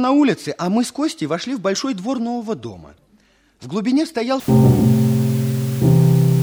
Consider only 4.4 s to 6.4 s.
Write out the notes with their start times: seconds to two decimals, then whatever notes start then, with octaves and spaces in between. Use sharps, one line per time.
4.48 A2 C3
4.63 G2 B2
4.78 A2 C3
5.82 C3 E3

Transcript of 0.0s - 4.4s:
на улице, а мы с Костей вошли в большой двор нового дома. В глубине стоял